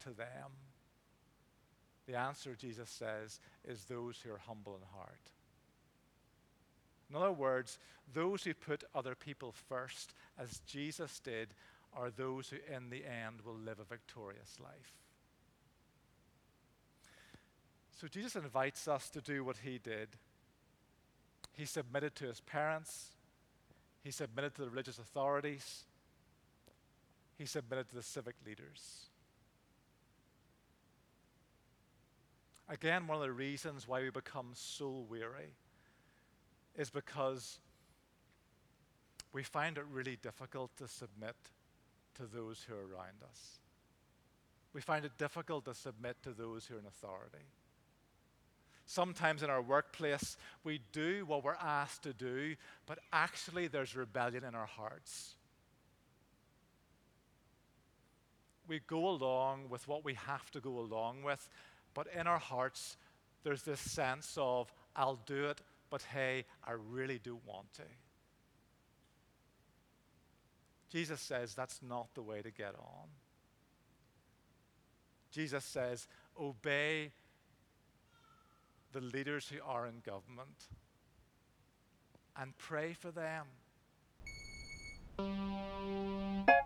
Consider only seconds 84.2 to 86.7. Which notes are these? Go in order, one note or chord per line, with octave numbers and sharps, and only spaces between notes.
C#7
G3
C#5 F5 G#5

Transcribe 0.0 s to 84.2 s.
to them? The answer, Jesus says, is those who are humble in heart. In other words, those who put other people first, as Jesus did, are those who in the end will live a victorious life. So Jesus invites us to do what he did. He submitted to his parents, he submitted to the religious authorities, he submitted to the civic leaders. Again, one of the reasons why we become soul weary is because we find it really difficult to submit to those who are around us. We find it difficult to submit to those who are in authority. Sometimes in our workplace, we do what we're asked to do, but actually there's rebellion in our hearts. We go along with what we have to go along with, but in our hearts, there's this sense of, I'll do it, but hey, I really do want to. Jesus says that's not the way to get on. Jesus says, obey the leaders who are in government and pray for them